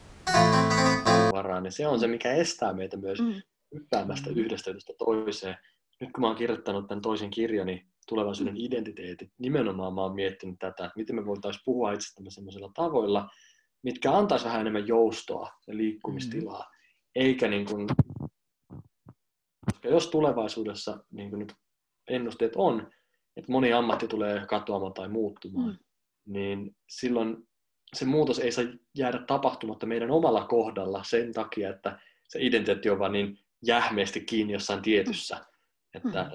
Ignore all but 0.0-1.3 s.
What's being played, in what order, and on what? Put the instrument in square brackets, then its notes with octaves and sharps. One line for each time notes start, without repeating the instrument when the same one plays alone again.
[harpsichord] F#4
A2 E3 F4
C4
B3
C4
B3
A2 F3 C4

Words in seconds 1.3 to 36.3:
varaan, niin se on se, mikä estää meitä myös mm. hyppäämästä mm. yhdestä yhdestä toiseen. Nyt kun mä oon kirjoittanut tämän toisen kirjani, tulevaisuuden identiteetit, nimenomaan mä oon miettinyt tätä, että miten me voitaisiin puhua itsestämme sellaisilla tavoilla, mitkä antaisi vähän enemmän joustoa ja liikkumistilaa, mm. eikä niin kuin, koska jos tulevaisuudessa, niin kuin nyt ennusteet on, että moni ammatti tulee katoamaan tai muuttumaan, mm. niin silloin se muutos ei saa jäädä tapahtumatta meidän omalla kohdalla sen takia, että se identiteetti on vaan niin jähmeästi kiinni jossain tietyssä että, mm.